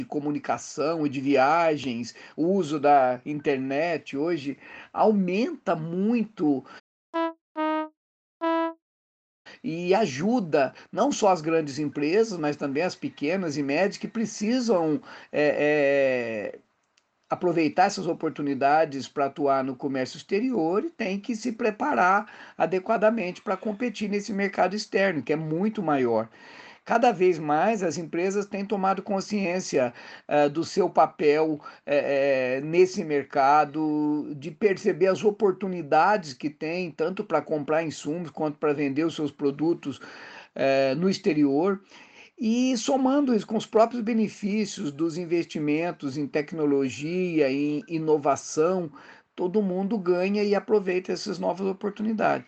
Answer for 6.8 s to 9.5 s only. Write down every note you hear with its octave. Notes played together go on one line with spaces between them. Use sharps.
E4
D#4
E4